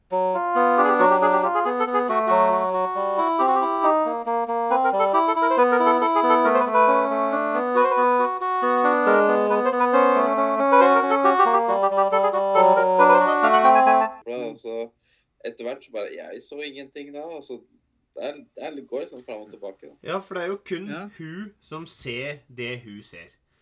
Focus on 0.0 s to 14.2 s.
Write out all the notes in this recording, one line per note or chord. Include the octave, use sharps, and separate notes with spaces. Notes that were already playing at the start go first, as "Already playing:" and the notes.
F#3
F4
B3
D4 G4
G#4
G4
F#3 F#4
G4
D4 G#4
G4
F4 G4
G#4
B3 G#4
A4
B3
G#4
A3 F#4
F#3 F#4
F#4
F#4
G3
E4
C4 G4
F#4
G4
E4
D#4
A#3
A#3
A#3
C4 B4
A#4
G3
A4
E4 G4
A4
E4
A#4
C5
B3 B4
A#4
E4
A4
E4 A4
G#4
B3
A4
A3 A#4
C5
B4
A3
B4
C#4
A3
D4
B3
F#4 B4
C5
B4
B3
F#4
F#4
B3
D4
G#3 A#4
B3
B3 B4
C5
B3
B4
C#4 C5
A3
C#4
C#4
B4
F#4 C5
A#4
C#4
A4
F#4 G4
G4
A#3
G4
G3 F#4
G4
G3
G4
G3 A4
G#4
G3 F#4
F#3 A4
F#3 A#4
D4 B4
B4
C5
F#4
D#5
A3 F5
F#5
C4 G5
G#5
A3 G#5
A5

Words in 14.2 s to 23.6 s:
på deg. Og så etter hvert så bare Jeg så ingenting da. Og så det, er, det går liksom fram og tilbake, da. ja, for det er jo kun Ja. hun som ser det hun ser.